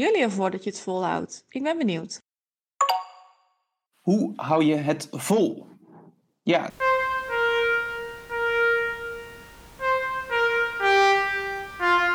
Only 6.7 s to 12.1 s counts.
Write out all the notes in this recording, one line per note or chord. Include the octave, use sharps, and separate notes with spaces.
C5
A#4
A#4
C5
A#4
G4
F4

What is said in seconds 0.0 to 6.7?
jullie ervoor dat je het volhoudt? Ik ben benieuwd. Hoe hou je het vol? Ja,